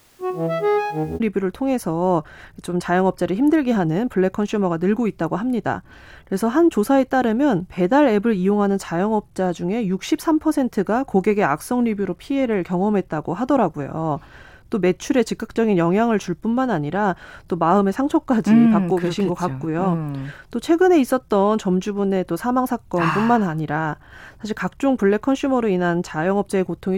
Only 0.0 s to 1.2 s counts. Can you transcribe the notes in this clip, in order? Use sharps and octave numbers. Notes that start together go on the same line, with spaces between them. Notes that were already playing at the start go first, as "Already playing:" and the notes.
F#4
E3
E5
G#4
G#5
D#3
E2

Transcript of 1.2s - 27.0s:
리뷰를 통해서 좀 자영업자를 힘들게 하는 블랙 컨슈머가 늘고 있다고 합니다. 그래서 한 조사에 따르면 배달 앱을 이용하는 자영업자 중에 63%가 고객의 악성 리뷰로 피해를 경험했다고 하더라고요. 또 매출에 즉각적인 영향을 줄 뿐만 아니라 또 마음의 상처까지 음, 받고 그렇겠죠. 계신 것 같고요. 음. 또 최근에 있었던 점주분의 또 사망 사건뿐만 아. 아니라 사실 각종 블랙 컨슈머로 인한 자영업자의 고통이